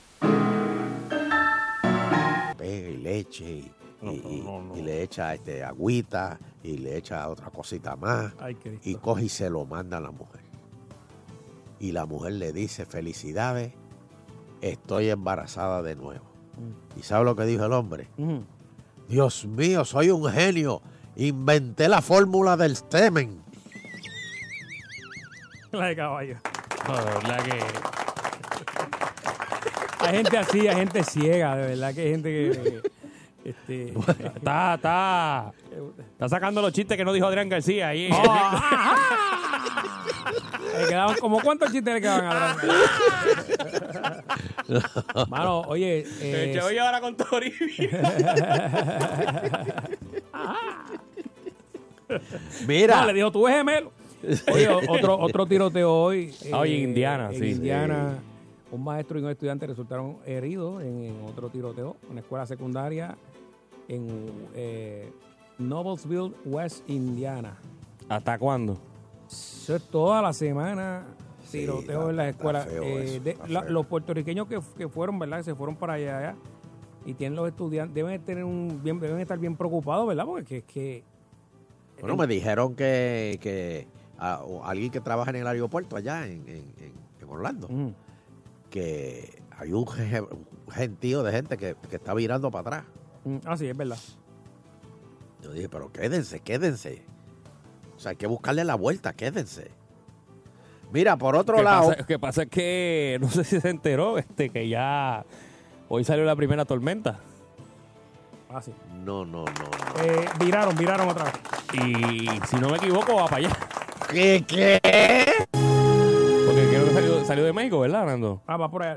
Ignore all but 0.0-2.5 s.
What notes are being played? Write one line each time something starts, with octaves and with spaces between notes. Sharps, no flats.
B2 D#3 E3 G#3 A3 C#4
D4 D#4 G6
A5 E6 A6
A#2 F#3 E5
D#3 F3 G5 G#5 C6 A#6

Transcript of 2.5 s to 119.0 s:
pega y leche y, y- le echa este agüita y le echa otra cosita más Ay, y coge y se lo manda a la mujer. Y la mujer le dice, felicidades, estoy embarazada de nuevo. ¿Y sabe lo que dijo el hombre? Ujú. Dios mío, soy un genio. Inventé la fórmula del semen. La de caballo. No, de verdad que. Hay gente así, hay gente ciega, de verdad que hay gente que. Este, Está, está. Está sacando los chistes que no dijo Adrián García ahí. Le quedaban como cuántos chistes le quedaban a Adrián? Mano, oye. eh, Yo voy ahora con Toribio. Mira. No, le dijo, tú eres gemelo. Oye, otro, otro tiroteo hoy. eh, Ah, oye, en Indiana, en sí. Indiana, un maestro y un estudiante resultaron heridos en, en otro tiroteo, una escuela secundaria en eh, Noblesville, West Indiana. ¿Hasta cuándo? Eso es toda la semana tiroteo en las escuelas. Eh, eso, de- está la- feo. los puertorriqueños que, que fueron, ¿verdad? Que se fueron para allá, allá, y tienen los estudiantes, deben tener un bien, deben estar bien preocupados, ¿verdad? Porque que, que Bueno, me dijeron que, que a- alguien que trabaja en el aeropuerto allá en, en- Orlando, que hay un gentío de gente que, que está virando para atrás. Mm, Ah, sí, es verdad. Yo dije, pero quédense, quédense. O sea, hay que buscarle la vuelta, quédense. Mira, por otro que lado, Lo que pasa es que no sé si se enteró este que ya hoy salió la primera tormenta. Ah, sí. no, no, no. Eh, viraron, viraron otra vez. Y si no me equivoco, va para allá. ¿Qué? ¿Qué? Porque creo que salió, salió de México, ¿verdad, Nando? Ah, va por allá.